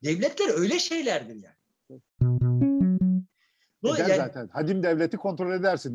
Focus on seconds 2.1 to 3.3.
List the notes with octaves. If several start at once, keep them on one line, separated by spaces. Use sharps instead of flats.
B2
B2
C#4
F#3
F#3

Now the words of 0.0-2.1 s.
Devletler öyle şeylerdir yani.